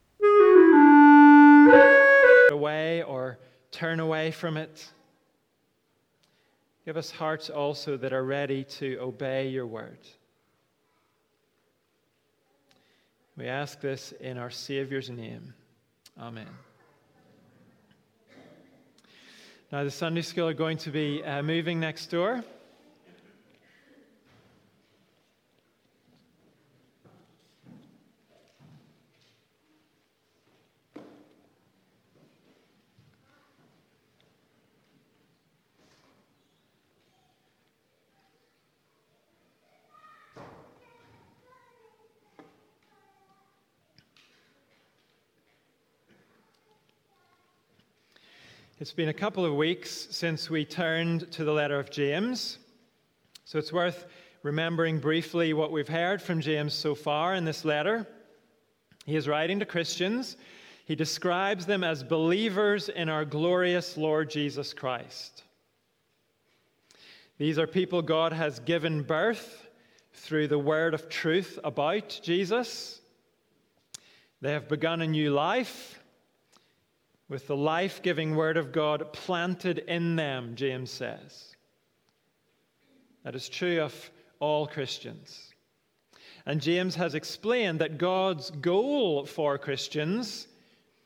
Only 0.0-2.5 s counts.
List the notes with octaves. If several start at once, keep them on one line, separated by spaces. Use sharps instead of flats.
G#4
F#4
E4
D4
B4
C#5
B4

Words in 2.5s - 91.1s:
away or turn away from it. Give us hearts also that are ready to obey your word. We ask this in our Savior's name. Amen. Now, the Sunday school are going to be uh, moving next door. It's been a couple of weeks since we turned to the letter of James, so it's worth remembering briefly what we've heard from James so far in this letter. He is writing to Christians. He describes them as believers in our glorious Lord Jesus Christ. These are people God has given birth through the word of truth about Jesus. They have begun a new life with the life giving Word of God planted in them, James says. That is true of all Christians. And James has explained that God's goal for Christians